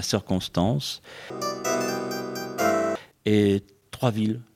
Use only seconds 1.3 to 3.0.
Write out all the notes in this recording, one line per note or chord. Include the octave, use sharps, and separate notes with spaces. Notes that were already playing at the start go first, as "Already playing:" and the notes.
Already playing: C2 B2 B3
D5
C2 B2 B3 E5
A5
G5
G5
G5
G2 E3 A3 C4 F5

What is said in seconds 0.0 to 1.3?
circonstance